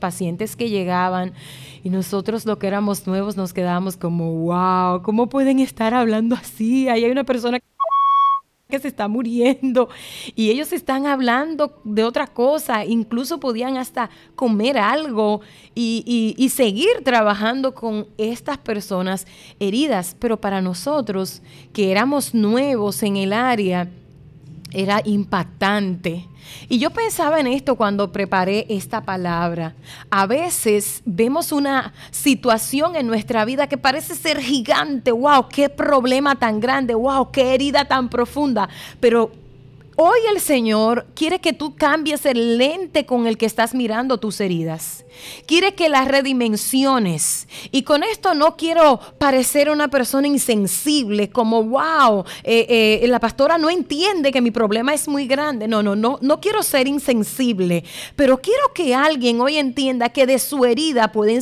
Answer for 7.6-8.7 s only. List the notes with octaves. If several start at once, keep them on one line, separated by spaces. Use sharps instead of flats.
C#6
E5
C#6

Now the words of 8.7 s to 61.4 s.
que se está muriendo y ellos están hablando de otra cosa, incluso podían hasta comer algo y, y seguir trabajando con estas personas heridas, pero para nosotros que éramos nuevos, en el área era impactante. Y yo pensaba en esto cuando preparé esta palabra. A veces vemos una situación en nuestra vida que parece ser gigante. ¡Wow! ¡Qué problema tan grande! ¡Wow! ¡Qué herida tan profunda! Pero Hoy el Señor quiere que tú cambies el lente con el que estás mirando tus heridas. Quiere que las redimensiones. Y con esto no quiero parecer una persona insensible, como, wow, eh, eh, la pastora no entiende que mi problema es muy grande. No, no, no, no quiero ser insensible. Pero quiero que alguien hoy entienda que de su herida pueden